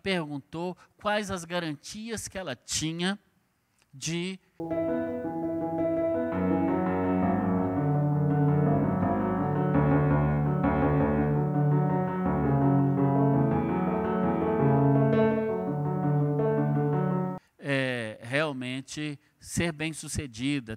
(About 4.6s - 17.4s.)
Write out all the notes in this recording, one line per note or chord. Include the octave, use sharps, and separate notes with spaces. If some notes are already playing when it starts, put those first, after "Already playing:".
Already playing: E3
E4
B3
B3
E3
E4
E3
E4
E4
B3
F#2
E3
F#3
F#2
F#3
G#1
F#2
F#3
D3
D3
F#2
D3
F#2
G#1
F#3
G#1
F#3
D3
F#3
D2
D2
D2
D3
F#3
D2
D2
D2
D3
F#3
D3
F#3
F#3
F#3
D2
C#3
F#3
F#3
C#3
A3
E2
E2
F#3
A3
F#3
E2
A3
C#3
A3
A3
A3
A3
F#3
D3
F#3
D3
D3
A3
D3
D3
F#3
F#3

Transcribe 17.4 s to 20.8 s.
é, realmente ser bem-sucedida,